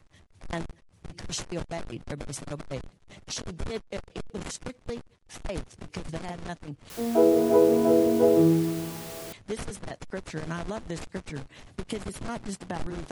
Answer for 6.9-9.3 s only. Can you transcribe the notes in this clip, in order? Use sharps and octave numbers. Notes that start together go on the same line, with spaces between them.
A#3
E4 G#4 B4
A#3
E4 G#4 B4
A#3
E4 G#4 B4
A#3
E4 G#4 B4
E3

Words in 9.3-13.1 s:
This is that scripture, and I love this scripture because it's not just about Ruth.